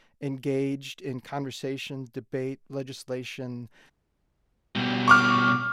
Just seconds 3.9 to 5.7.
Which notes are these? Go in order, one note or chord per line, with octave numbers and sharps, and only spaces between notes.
B2 G3
C#6 D6 F6